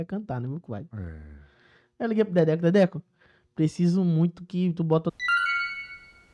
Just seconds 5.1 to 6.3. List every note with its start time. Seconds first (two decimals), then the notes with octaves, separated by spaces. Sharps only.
5.20 B6
5.28 F6
5.37 F#6
5.46 C#7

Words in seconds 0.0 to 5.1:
é cantar, né, meu vai. É. Eu liguei pro Dedeco, Dedeco, preciso muito que tu bota